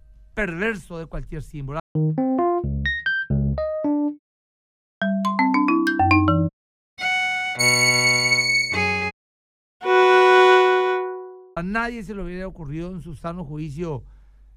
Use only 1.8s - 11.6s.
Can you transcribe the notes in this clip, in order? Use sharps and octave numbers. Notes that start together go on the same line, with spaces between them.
D#3
C4
F4
C#2
A#6
G6
C#2
D#5
D4
G3
C6
C4
D4
E4
G6
F#2
D#4
E3
F#5
B2 C#7
F#2 G#4
F#4 B4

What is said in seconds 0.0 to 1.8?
perverso de cualquier símbolo.